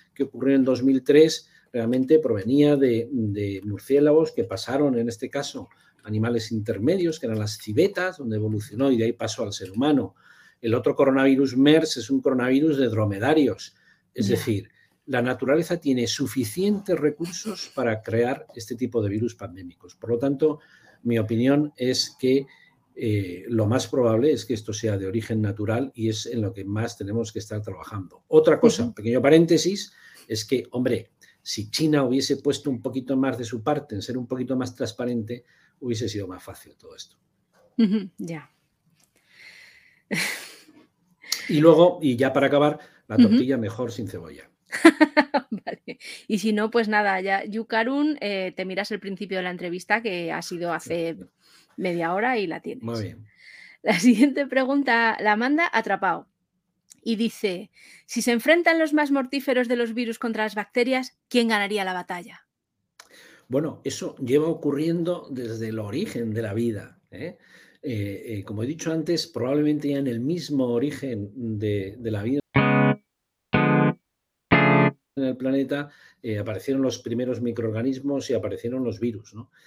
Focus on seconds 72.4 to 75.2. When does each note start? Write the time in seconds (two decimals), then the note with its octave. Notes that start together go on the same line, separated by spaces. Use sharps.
72.56 C#3 G#3 B3
73.54 D3 F3 G#3 B3
74.52 C#3 F3 A3 D4 G#4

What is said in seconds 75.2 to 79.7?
en el planeta aparecieron los primeros microorganismos y aparecieron los virus, ¿no?